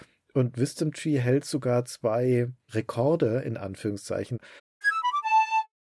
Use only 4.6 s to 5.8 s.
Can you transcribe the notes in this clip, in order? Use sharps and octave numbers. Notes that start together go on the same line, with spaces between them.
G#6
E6
B5
D6
A5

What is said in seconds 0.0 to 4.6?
Und Wisdom Tree hält sogar zwei Rekorde in Anführungszeichen,